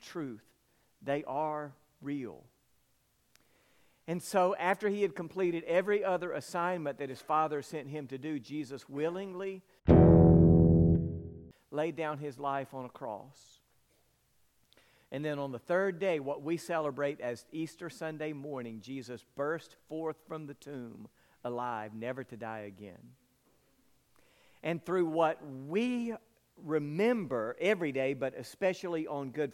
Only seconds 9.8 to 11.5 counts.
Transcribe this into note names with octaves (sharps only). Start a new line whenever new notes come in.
F#1 E2 B2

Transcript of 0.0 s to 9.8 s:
truth. They are real. And so, after he had completed every other assignment that his father sent him to do, Jesus willingly